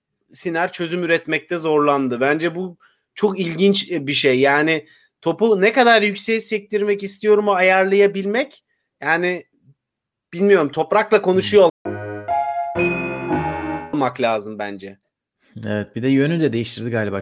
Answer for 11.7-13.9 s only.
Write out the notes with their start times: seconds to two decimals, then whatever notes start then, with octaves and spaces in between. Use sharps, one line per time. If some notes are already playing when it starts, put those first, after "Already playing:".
11.85 G#2
12.28 F5 G#5
12.75 C2 F3 D#7
13.28 E2 D#3 G#5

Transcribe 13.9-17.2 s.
olmak lazım bence. Evet bir de yönü de değiştirdi galiba.